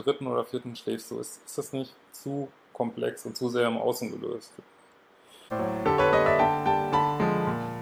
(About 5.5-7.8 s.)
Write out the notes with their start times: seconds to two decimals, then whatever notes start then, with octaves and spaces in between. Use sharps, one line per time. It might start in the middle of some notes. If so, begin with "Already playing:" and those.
Already playing: A2 C5 D5
5.59 F#3
5.85 D3 G4 A4
5.98 B4 C#5
6.13 G3 C#5 D#5
6.26 D5 E5
6.39 D3 G5 A5
6.66 G3 G5 A5
6.92 D3 A5 B5
7.20 F3 G#3
7.47 A#2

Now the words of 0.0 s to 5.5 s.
dritten oder vierten schläfst du. Ist, ist das nicht zu komplex und zu sehr im Außen gelöst?